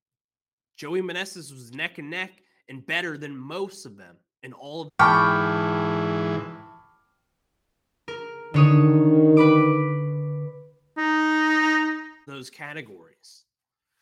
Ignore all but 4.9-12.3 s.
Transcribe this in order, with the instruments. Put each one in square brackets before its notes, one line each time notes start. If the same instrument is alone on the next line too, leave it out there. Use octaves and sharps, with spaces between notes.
[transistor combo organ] G#2 E3 [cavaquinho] G5 [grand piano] A5 B5 C#6 [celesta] D6 F6
[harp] A#4
[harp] D3 C#5 D#6 [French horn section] D#3
[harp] B4 B5 D6
[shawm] D#4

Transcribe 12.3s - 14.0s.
those categories.